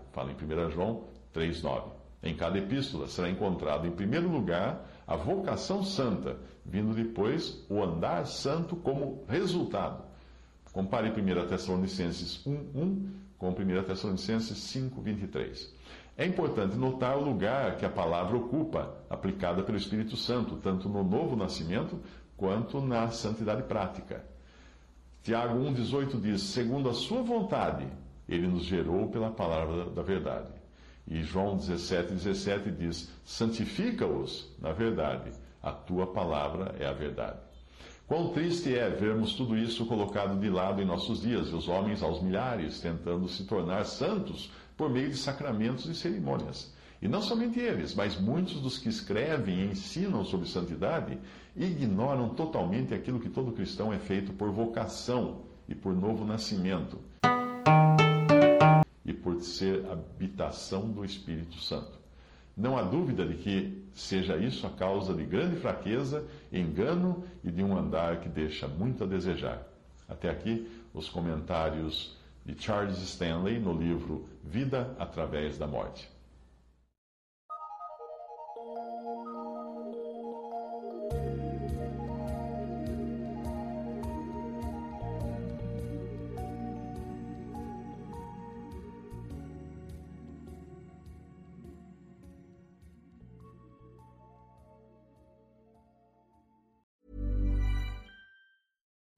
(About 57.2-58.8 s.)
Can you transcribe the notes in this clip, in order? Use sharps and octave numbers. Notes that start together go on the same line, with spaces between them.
B3
D#3
A4
D4
F#4
D#3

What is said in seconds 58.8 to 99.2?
e por ser habitação do Espírito Santo. Não há dúvida de que seja isso a causa de grande fraqueza, engano e de um andar que deixa muito a desejar. Até aqui, os comentários de Charles Stanley no livro Vida através da Morte.